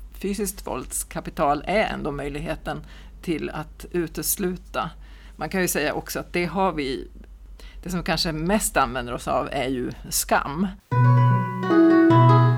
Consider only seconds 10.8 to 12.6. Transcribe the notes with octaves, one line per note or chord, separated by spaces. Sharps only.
B2 B4
C#5
B4
F#3
F#4
E4 G#4
F#4
B2 E4
G#4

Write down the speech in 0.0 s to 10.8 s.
fysiskt våldskapital är ändå möjligheten till att utesluta man kan ju säga också att det har vi det som vi kanske mest använder oss av är ju skam.